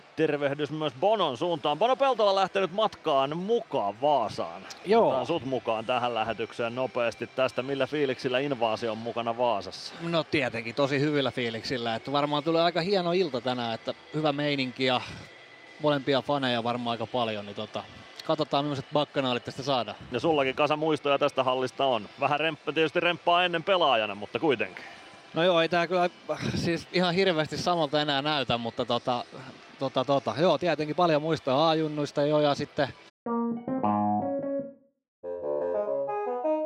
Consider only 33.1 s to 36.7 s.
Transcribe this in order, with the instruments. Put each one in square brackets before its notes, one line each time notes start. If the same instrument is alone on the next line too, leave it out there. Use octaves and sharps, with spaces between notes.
[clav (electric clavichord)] A#3
F#5
C4
G#2
C#4
C#4
[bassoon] F2
D2
F2
G#3
C#3
G#4
B3
D#4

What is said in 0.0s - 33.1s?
tervehdys myös Bonon suuntaan. Bono Peltola lähtenyt matkaan mukaan Vaasaan. Joo. Otetaan sut mukaan tähän lähetykseen nopeasti tästä. Millä fiiliksillä invaasio on mukana Vaasassa? No tietenkin tosi hyvillä fiiliksillä. Että varmaan tulee aika hieno ilta tänään, että hyvä meininki ja molempia faneja varmaan aika paljon, niin tota, katsotaan millaiset bakkanaalit tästä saadaan. Ja sullakin kasa muistoja tästä hallista on. Vähän remppa, tietysti remppaa ennen pelaajana, mutta kuitenkin. No joo, ei tää kyllä siis ihan hirveästi samalta enää näytä, mutta tota, tota, tota, joo, tietenkin paljon muistoja A-junnuista jo ja sitten